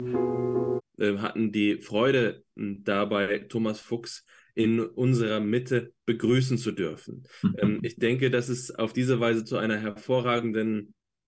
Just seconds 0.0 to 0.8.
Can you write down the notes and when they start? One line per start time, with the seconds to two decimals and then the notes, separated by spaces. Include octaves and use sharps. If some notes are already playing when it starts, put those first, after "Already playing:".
Already playing: B2
0.13 B3 F4 G#4
0.35 B2
0.54 B3 F4 G#4